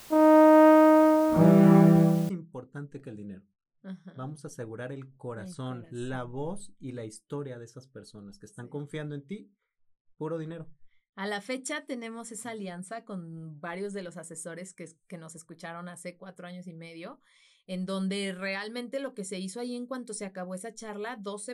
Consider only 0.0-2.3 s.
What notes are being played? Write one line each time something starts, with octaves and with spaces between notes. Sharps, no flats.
D#4
E3 G3